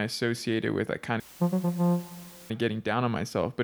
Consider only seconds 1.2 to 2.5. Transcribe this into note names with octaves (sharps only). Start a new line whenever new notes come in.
F3
F#3
F3
F3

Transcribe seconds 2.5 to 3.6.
of getting down on myself. But